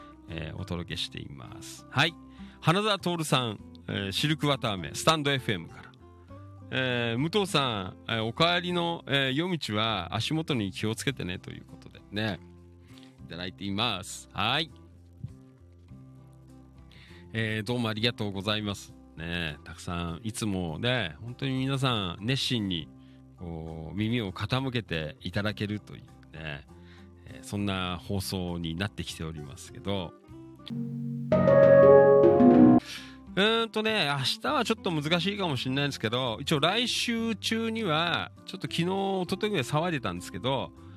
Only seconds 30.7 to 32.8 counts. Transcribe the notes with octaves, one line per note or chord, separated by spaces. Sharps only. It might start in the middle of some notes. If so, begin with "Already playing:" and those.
Already playing: C#3 F#3 A#3
C#3 F#3 A#3 D#5
C#5
C#5
G#4
F4
B3
D#4
B2 F#3 A#3 F4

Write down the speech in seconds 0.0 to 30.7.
えーお届けしています。はい。花澤徹さん、えーシルクワターメ、スタンド FM から。えー武藤さん、えーお帰りの、えー夜道は足元に気をつけてねということでね、いただいています。はい。えーどうもありがとうございます。ねたくさん、いつもね、本当に皆さん熱心に、こう、耳を傾けていただけるというね、えーそんな放送になってきておりますけど、